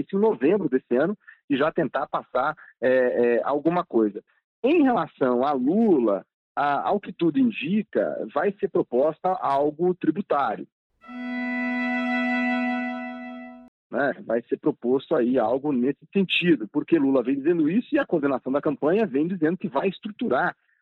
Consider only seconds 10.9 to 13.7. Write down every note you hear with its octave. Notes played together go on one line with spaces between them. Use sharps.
B3 E5